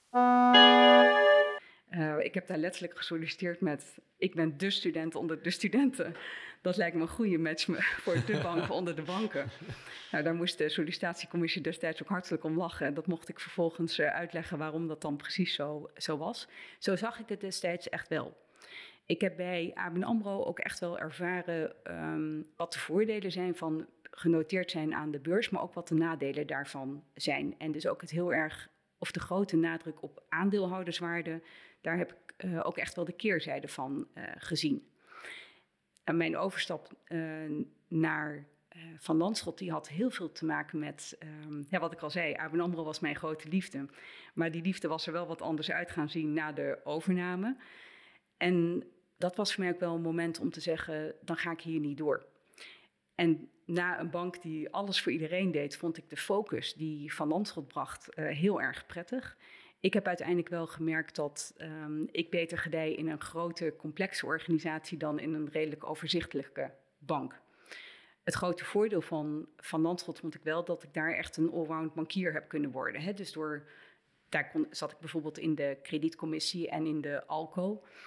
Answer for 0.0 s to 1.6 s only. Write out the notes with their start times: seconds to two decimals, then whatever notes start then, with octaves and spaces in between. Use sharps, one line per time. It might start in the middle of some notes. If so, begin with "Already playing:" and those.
0.14 B3
0.54 G#4 D5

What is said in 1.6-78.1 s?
Uh, ik heb daar letterlijk gesolliciteerd met, ik ben de student onder de studenten. Dat lijkt me een goede match voor de banken onder de banken. Nou, daar moest de sollicitatiecommissie destijds ook hartelijk om lachen. En dat mocht ik vervolgens uh, uitleggen waarom dat dan precies zo, zo was. Zo zag ik het destijds echt wel. Ik heb bij ABN AMRO ook echt wel ervaren um, wat de voordelen zijn van genoteerd zijn aan de beurs, maar ook wat de nadelen daarvan zijn. En dus ook het heel erg, of de grote nadruk op aandeelhouderswaarde, daar heb ik uh, ook echt wel de keerzijde van uh, gezien. En mijn overstap uh, naar Van Landschot, die had heel veel te maken met, um, ja, wat ik al zei, ABN AMRO was mijn grote liefde. Maar die liefde was er wel wat anders uit gaan zien na de overname. En dat was voor mij ook wel een moment om te zeggen, dan ga ik hier niet door. En na een bank die alles voor iedereen deed, vond ik de focus die Van Landschot bracht uh, heel erg prettig. Ik heb uiteindelijk wel gemerkt dat um, ik beter gedij in een grote, complexe organisatie dan in een redelijk overzichtelijke bank. Het grote voordeel van Van Landschot vond ik wel dat ik daar echt een allround bankier heb kunnen worden. Hè? Dus door, daar kon, zat ik bijvoorbeeld in de kredietcommissie en in de ALCO.